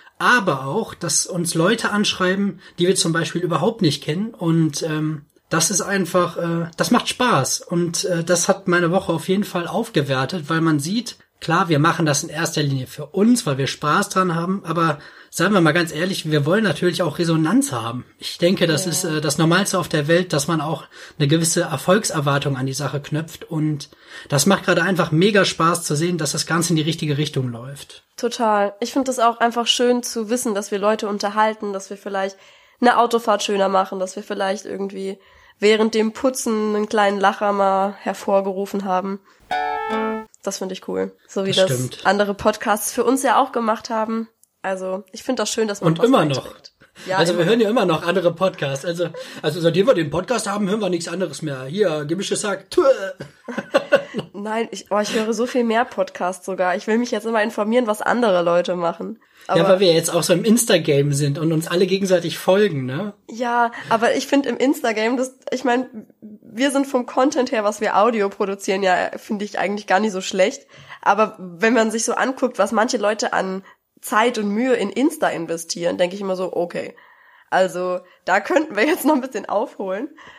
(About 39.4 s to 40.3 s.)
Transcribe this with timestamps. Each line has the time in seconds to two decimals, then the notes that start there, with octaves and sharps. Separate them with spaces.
39.51 D4 A4 F#5 G#5
39.90 A3 C4 C#4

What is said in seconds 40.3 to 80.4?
Das finde ich cool. So wie Das das, andere Podcasts für uns ja auch gemacht haben. Also ich finde das schön, dass man Und immer noch. beiträgt. Ja, also wir hören ja immer noch andere Podcasts. Also, also seitdem wir den Podcast haben, hören wir nichts anderes mehr. Hier, gemisches Sack. Nein, ich, oh, ich höre so viel mehr Podcasts sogar. Ich will mich jetzt immer informieren, was andere Leute machen. Aber, Ja, weil wir jetzt auch so im Insta-Game sind und uns alle gegenseitig folgen, ne? Ja, aber ich finde im Instagram, das, ich meine, wir sind vom Content her, was wir Audio produzieren, ja, finde ich eigentlich gar nicht so schlecht. Aber wenn man sich so anguckt, was manche Leute an Zeit und Mühe in Insta investieren, denke ich immer so, okay. Also da könnten wir jetzt noch ein bisschen aufholen.